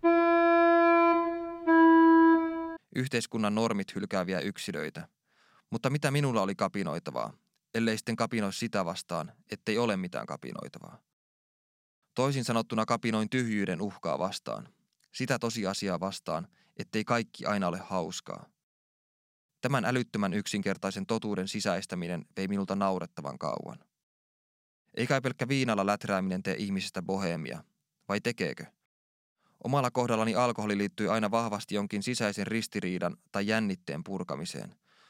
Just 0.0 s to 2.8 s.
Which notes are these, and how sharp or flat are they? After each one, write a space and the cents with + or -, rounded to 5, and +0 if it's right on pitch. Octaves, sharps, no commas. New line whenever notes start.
E4 +45
E4 -10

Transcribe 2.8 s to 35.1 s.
yhteiskunnan normit hylkääviä yksilöitä. Mutta mitä minulla oli kapinoitavaa, ellei sitten kapinoi sitä vastaan, ettei ole mitään kapinoitavaa. Toisin sanottuna kapinoin tyhjyyden uhkaa vastaan. Sitä tosiasiaa vastaan, ettei kaikki aina ole hauskaa. Tämän älyttömän yksinkertaisen totuuden sisäistäminen vei minulta naurettavan kauan. Eikä pelkkä viinalla läträäminen tee ihmisestä bohemia, vai tekeekö? Omalla kohdallani alkoholi liittyy aina vahvasti jonkin sisäisen ristiriidan tai jännitteen purkamiseen.